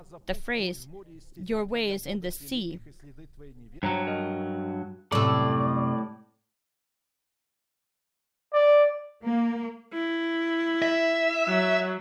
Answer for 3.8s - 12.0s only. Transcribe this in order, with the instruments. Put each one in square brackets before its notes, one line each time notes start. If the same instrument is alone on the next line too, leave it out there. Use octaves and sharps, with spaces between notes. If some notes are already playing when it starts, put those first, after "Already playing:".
[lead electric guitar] G2 F#3 [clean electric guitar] C5 C#5 A#5
[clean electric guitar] A#4 D#5
[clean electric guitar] F#2 C3 G3 [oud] A2 A4 [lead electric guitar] D5
[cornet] D5
[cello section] A#3
[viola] E4
[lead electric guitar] E5
[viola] F#3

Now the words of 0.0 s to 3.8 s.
The phrase, Your ways in the sea,